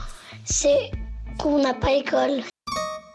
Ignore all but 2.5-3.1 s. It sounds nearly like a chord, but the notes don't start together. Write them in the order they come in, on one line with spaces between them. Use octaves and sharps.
D6 C#6 D#5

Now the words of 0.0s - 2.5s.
c'est qu'on n'a pas école.